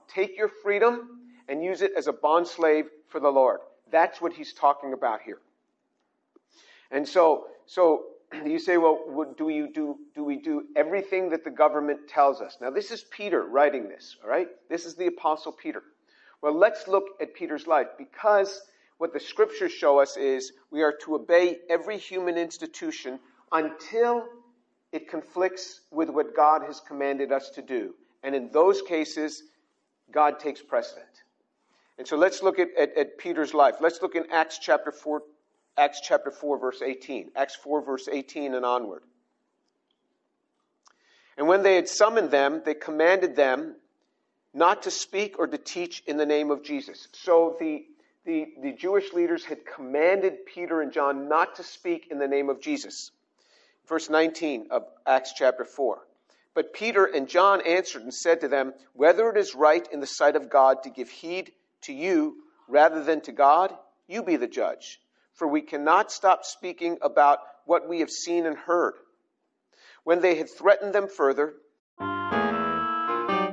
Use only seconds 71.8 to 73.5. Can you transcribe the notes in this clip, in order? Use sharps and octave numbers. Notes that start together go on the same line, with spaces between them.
G2 F4
E2 A3 A#3 G#4
E4
D2 A#2 F4
F#3 G3 D#4 G4 D5